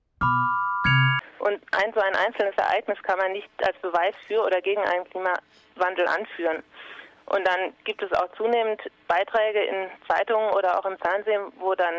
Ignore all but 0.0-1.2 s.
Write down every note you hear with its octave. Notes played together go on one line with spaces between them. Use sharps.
B2 B5 D6 F6
C3 F6 G#6 C#7 F7